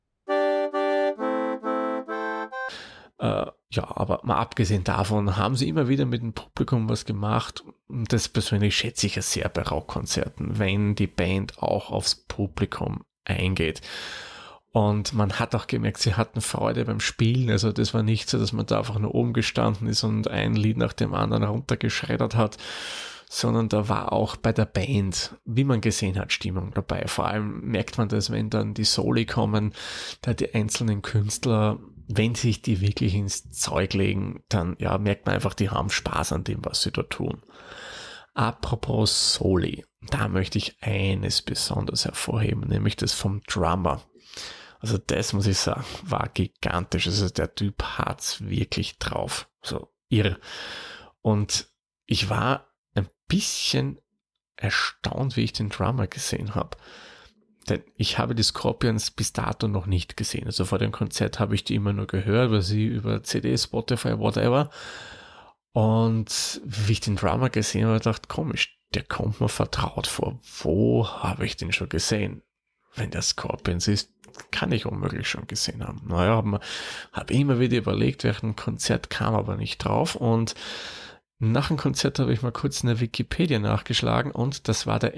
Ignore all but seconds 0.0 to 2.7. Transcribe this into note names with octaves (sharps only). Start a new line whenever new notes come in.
D4 G4 D5
D4 G4 D5
A3 C4 E4
A3 C4 E4
A3 E4 A4 C5 G5
C5 G5